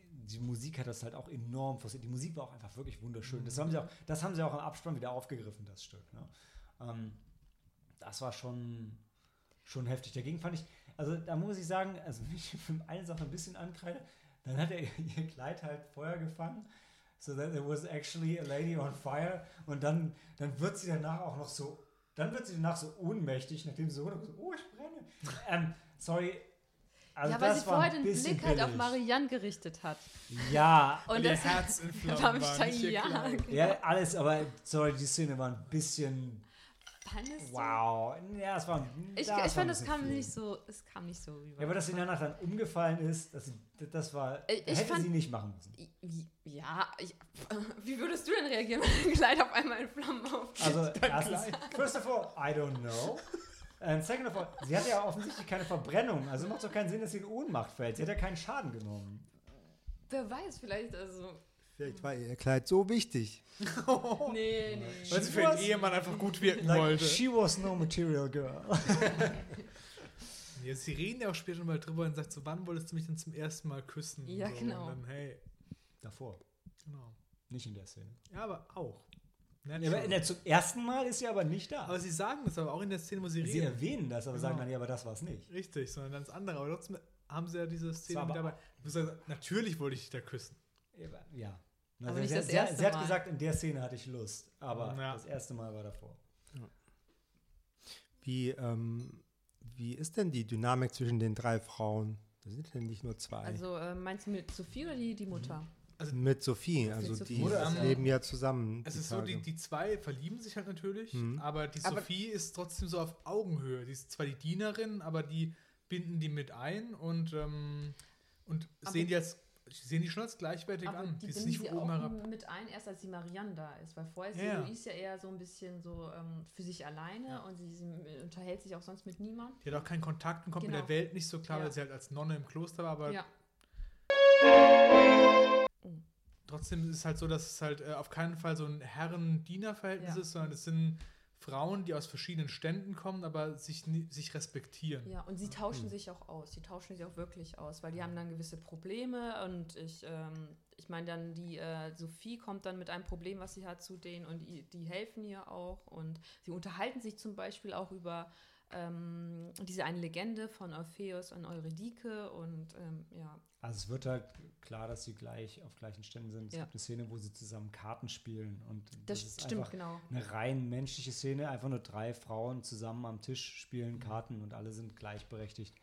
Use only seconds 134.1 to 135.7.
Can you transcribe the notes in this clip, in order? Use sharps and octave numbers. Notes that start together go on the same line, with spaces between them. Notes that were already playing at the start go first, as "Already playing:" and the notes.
Already playing: C#5
A#3 C#4 F4
A3 C4 E4 C5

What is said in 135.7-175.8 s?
Trotzdem ist es halt so, dass es halt äh, auf keinen Fall so ein Herren-Diener-Verhältnis Ja. ist, sondern es sind Frauen, die aus verschiedenen Ständen kommen, aber sich, sich respektieren. Ja, und sie tauschen sich auch aus. Sie tauschen sich auch wirklich aus, weil die haben dann gewisse Probleme und ich, ähm, ich meine dann, die äh, Sophie kommt dann mit einem Problem, was sie hat, zu denen und die, die helfen ihr auch und sie unterhalten sich zum Beispiel auch über ähm, diese eine Legende von Orpheus und Eurydike und ähm, ja, Also es wird halt klar, dass sie gleich auf gleichen Ständen sind. Es Ja. gibt eine Szene, wo sie zusammen Karten spielen und das, ist stimmt, einfach genau. eine rein menschliche Szene. Einfach nur drei Frauen zusammen am Tisch spielen Karten und alle sind gleichberechtigt.